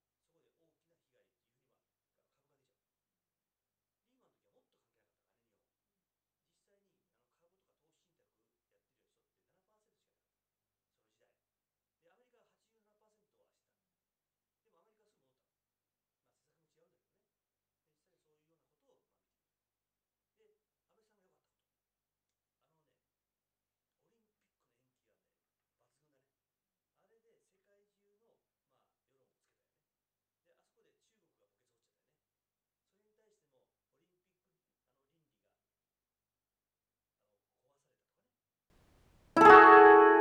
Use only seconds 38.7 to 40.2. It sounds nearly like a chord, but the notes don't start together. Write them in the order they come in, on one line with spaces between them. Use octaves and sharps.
E4 A4 G#4 F#4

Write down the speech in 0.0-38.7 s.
そこで大きな被害っていうふうには株が出ちゃう。リーマンの時はもっと関係なかったからね日本。実際にあの株とか投資信託 やってる人って7%しかいなかった。その時代。でアメリカは87%はしてた でもアメリカはすぐ戻ったのまあ施策も違うんだけどね。で実際にそういうようなことをまあ見てみる。で安倍さんが良かったこと。あのねオリンピックの延期はね抜群だね。あれで世界中のまあ世論をつけたよね。であそこで中国がボケつ落ちゃったよね。それに対してもオリンピックあの倫理があの壊されたとかね。